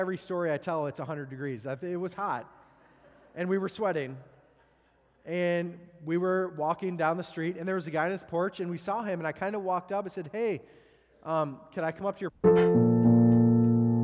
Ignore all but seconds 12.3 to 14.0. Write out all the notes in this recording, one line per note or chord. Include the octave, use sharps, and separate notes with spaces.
F3 A4
A#2
A#2